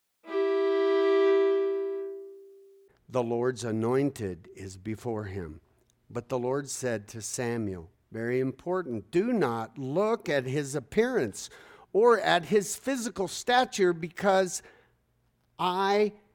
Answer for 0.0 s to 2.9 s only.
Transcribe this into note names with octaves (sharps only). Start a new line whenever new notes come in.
E4 G4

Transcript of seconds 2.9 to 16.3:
the Lord's anointed is before him. But the Lord said to Samuel, very important, do not look at his appearance or at his physical stature because I